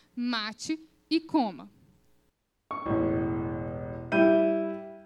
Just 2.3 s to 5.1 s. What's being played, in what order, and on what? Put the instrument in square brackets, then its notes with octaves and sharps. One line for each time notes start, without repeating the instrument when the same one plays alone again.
[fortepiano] C#6
[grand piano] E1 A1
[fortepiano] G3 E4 [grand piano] G6 D#7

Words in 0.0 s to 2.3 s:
mate e coma.